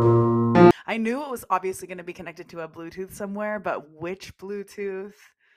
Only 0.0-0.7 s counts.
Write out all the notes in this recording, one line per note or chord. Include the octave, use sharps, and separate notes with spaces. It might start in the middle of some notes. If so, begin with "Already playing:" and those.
Already playing: A#2
F3